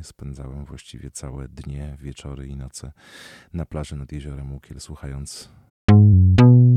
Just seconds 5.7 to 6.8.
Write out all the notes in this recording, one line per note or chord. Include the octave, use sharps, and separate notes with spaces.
G#2
F#2
B2